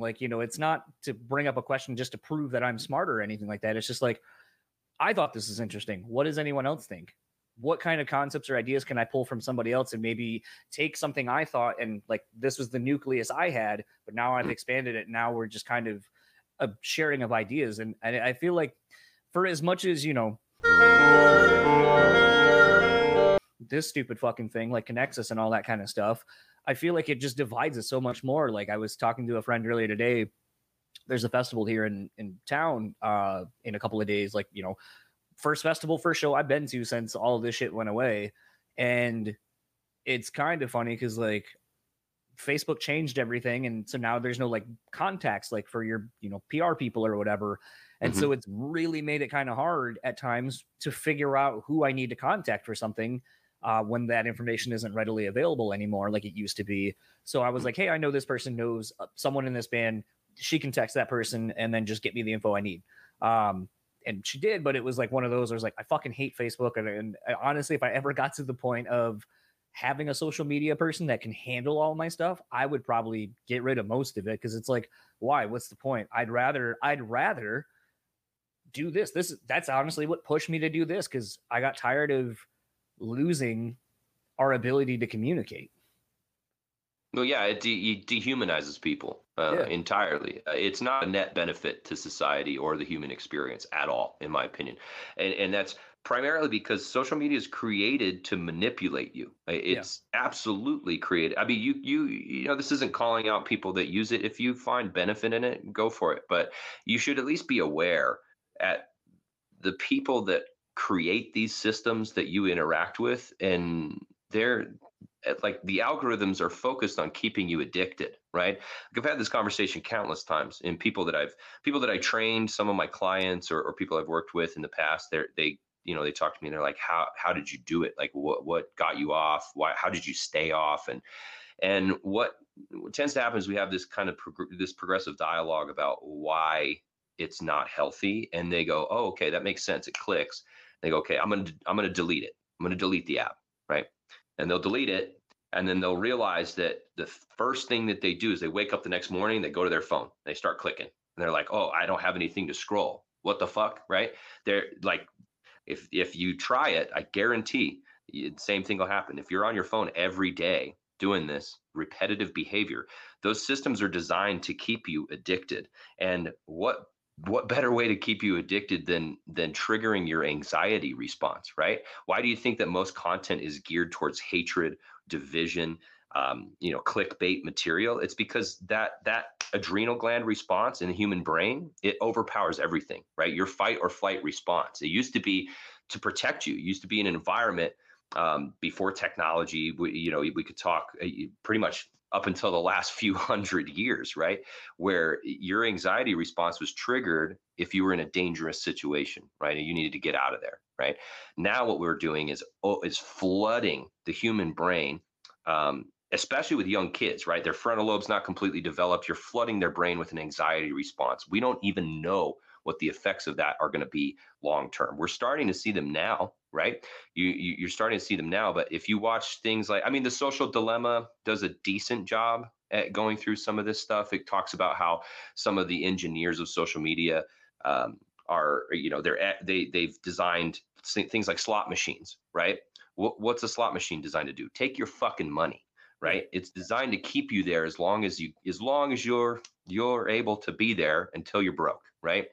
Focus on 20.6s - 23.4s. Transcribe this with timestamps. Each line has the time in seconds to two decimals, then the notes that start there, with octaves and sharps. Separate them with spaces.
20.63 F2 A#4
20.80 A#3
20.97 D3
21.13 G3
21.30 F2
21.47 A#3
21.63 D3
21.80 G3
21.96 F2 A#4
22.14 A#3
22.30 D3
22.46 G3
22.63 F2
22.81 A#3
22.96 D3
23.14 G3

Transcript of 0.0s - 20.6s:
Like you know it's not to bring up a question just to prove that i'm smarter or anything like that. It's just like i thought this is interesting. What does anyone else think? What kind of concepts or ideas can I pull from somebody else and maybe take something I thought and like this was the nucleus I had, but now I've expanded it. Now we're just kind of a sharing of ideas. And, and I feel like for as much as, you know,